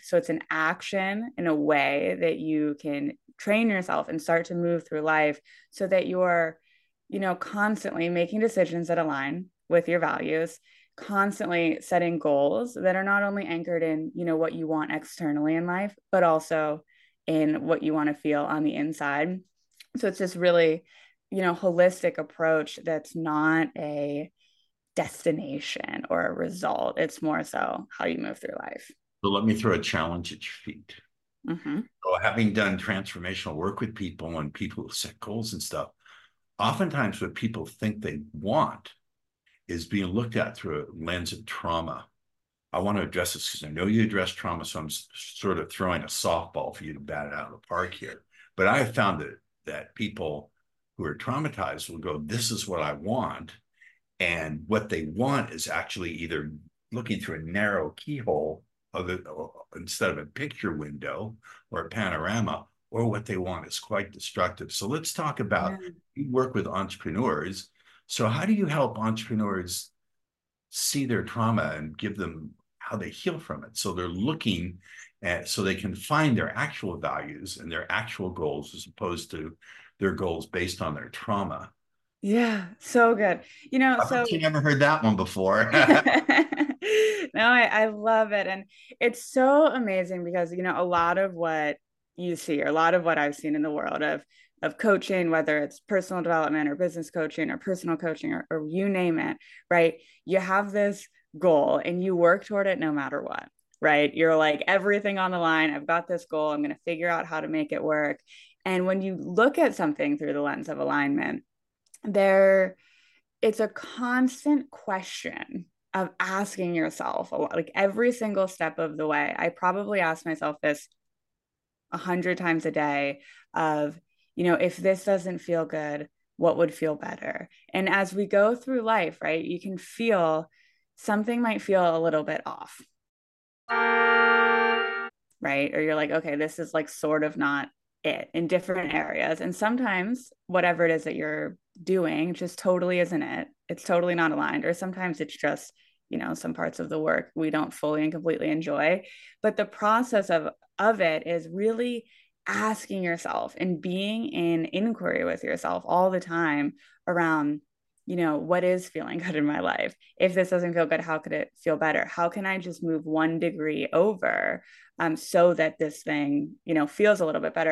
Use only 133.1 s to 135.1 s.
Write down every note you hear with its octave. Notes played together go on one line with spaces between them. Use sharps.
A#3 G4 A4 A#4 F6